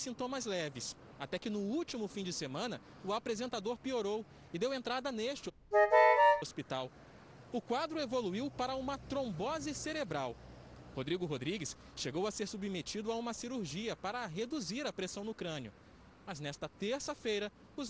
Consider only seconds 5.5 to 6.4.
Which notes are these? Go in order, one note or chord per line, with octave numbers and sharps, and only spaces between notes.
G#4 D#5
A4 B4 D#5 A5
D5 A#5